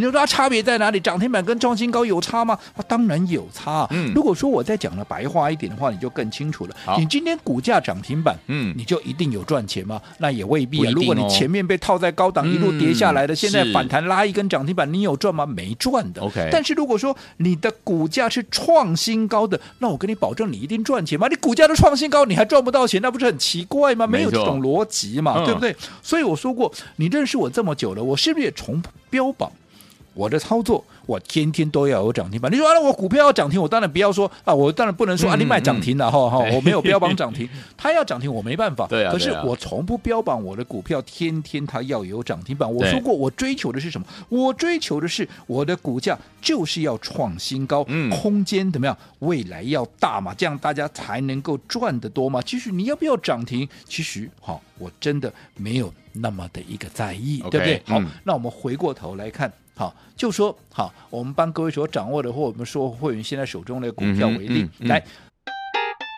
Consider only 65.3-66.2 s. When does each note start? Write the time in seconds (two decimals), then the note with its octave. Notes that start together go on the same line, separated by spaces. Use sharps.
65.47 G5
65.74 G4 G#4 A#4 A5
66.00 A5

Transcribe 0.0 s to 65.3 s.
就是说啊，差别在哪里？涨停板跟创新高有差吗？啊，当然有差。嗯，如果说我再讲的白话一点的话，你就更清楚了。你今天股价涨停板，嗯，你就一定有赚钱吗？那也未必啊。如果你前面被套在高档一路跌下来的，现在反弹拉一根涨停板，你有赚吗？没赚的。OK。但是如果说你的股股价是创新高的，那我跟你保证，你一定赚钱吗？你股价都创新高，你还赚不到钱，那不是很奇怪吗？没有这种逻辑嘛，对不对？所以我说过，你认识我这么久了，我是不是也重标榜我的操作？我天天都要有涨停板。你说啊，我股票要涨停，我当然不要说啊，我当然不能说啊，你卖涨停了哈哈，我没有标榜涨停， 它要涨停我没办法。对啊。可是我从不标榜我的股票天天它要有涨停板。我说过，我追求的是什么？我追求的是我的股价就是要创新高，空间怎么样？未来要大嘛，这样大家才能够赚得多嘛。其实你要不要涨停？其实哈，我真的没有那么的一个在意，对不对？好，那我们回过头来看。好，就说好，我们帮各位所掌握的，或我们说会员现在手中的股票为例，嗯嗯嗯、来